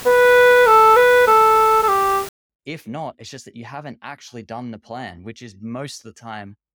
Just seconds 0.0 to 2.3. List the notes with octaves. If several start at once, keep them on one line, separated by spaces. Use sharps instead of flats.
B4
A4
B4
A4
A4
G4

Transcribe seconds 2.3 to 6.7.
If not, it's just that you haven't actually done the plan, which is most of the time